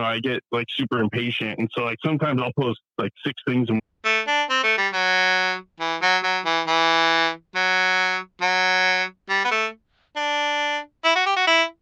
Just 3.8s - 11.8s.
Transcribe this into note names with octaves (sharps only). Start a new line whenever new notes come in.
A3
D4
C4
A3
G3
F#3
E3
F#3
F#3
E3
E3
F#3
F#3
G3
B3
A3
D4
E4
F#4
G4
F#4
E4